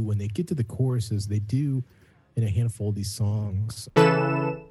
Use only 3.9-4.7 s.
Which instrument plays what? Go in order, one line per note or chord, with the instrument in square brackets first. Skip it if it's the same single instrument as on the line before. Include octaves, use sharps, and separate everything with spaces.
[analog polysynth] C#3 E3 A4 B4 E7